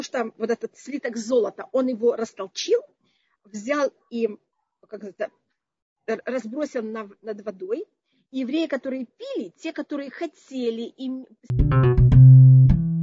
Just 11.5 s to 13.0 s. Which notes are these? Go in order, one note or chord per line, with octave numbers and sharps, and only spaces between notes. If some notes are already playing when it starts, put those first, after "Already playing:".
Already playing: B2
D3
C3
B2
B2
C3
E3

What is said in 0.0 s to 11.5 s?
что вот этот слиток золота, он его растолчил, взял и как это, разбросил над водой, евреи, которые пили, те, которые хотели, им,